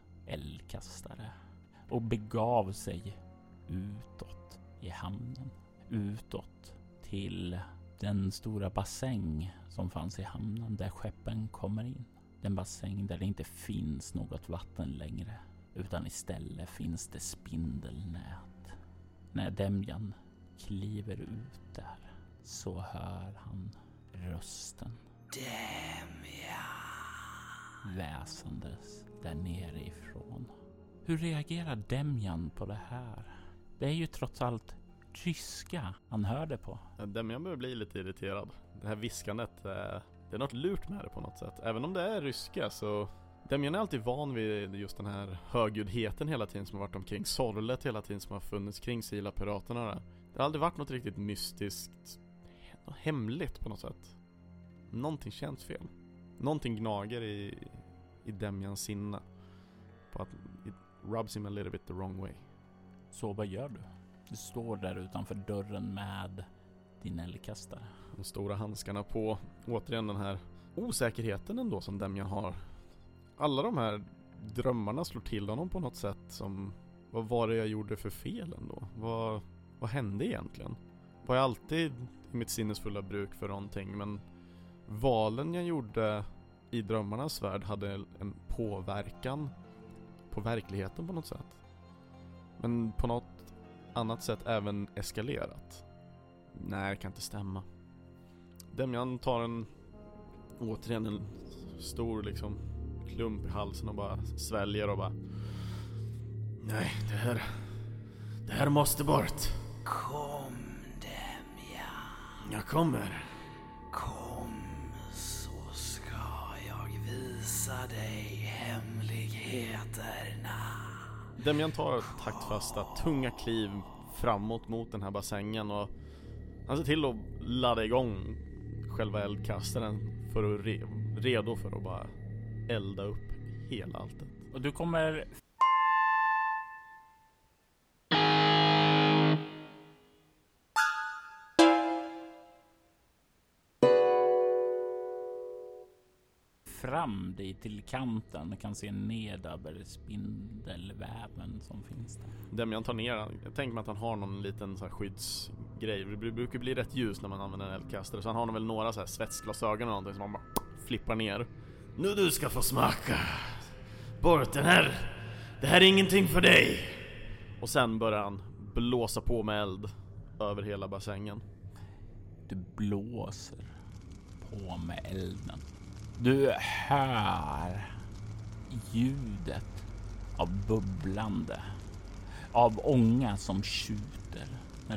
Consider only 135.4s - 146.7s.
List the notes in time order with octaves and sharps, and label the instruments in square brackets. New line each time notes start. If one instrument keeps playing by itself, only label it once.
[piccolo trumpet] A5 [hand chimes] C6
[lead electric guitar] D#3 G#4
[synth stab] A5 D#6 F6 F#6 G#6
E4 C5 D5 F5 G#5
[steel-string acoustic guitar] F#4 G#4 B4 D5 F#5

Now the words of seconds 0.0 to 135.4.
eldkastare och begav sig utåt i hamnen. Utåt till den stora bassäng som fanns i hamnen där skeppen kommer in. Den bassäng där det inte finns något vatten längre utan istället finns det spindelnät. När Demjan kliver ut där så hör han rösten. Demjan. Väsandes där nere ifrån. Hur reagerar Demjan på det här? Det är ju trots allt ryska han hör det på. Demjan börjar bli lite irriterad. Det här viskandet, eh, det är något lurt med det på något sätt. Även om det är ryska så Demian är alltid van vid just den här högljuddheten hela tiden som har varit omkring sorlet hela tiden som har funnits kring Sila-piraterna. Det har aldrig varit något riktigt mystiskt, något hemligt på något sätt. Någonting känns fel. Någonting gnager i, i Demians sinne. På att it rubs him a little bit the wrong way. Så vad gör du? Du står där utanför dörren med din eldkastare. De stora handskarna på. Återigen den här osäkerheten ändå som Demian har alla de här drömmarna slår till honom på något sätt som Vad var det jag gjorde för fel ändå? Vad, vad hände egentligen? Var jag alltid i mitt sinnesfulla bruk för någonting men Valen jag gjorde i drömmarnas värld hade en påverkan på verkligheten på något sätt. Men på något annat sätt även eskalerat. Nej, det kan inte stämma. Demjan tar en återigen en stor liksom klump i halsen och bara sväljer och bara Nej, det här Det här måste bort Kom Demjan. Jag kommer Kom så ska jag visa dig hemligheterna. Demjan tar taktfasta, tunga kliv framåt mot den här bassängen och han ser till att ladda igång själva eldkastaren för att re redo för att bara elda upp hela alltet. Och du kommer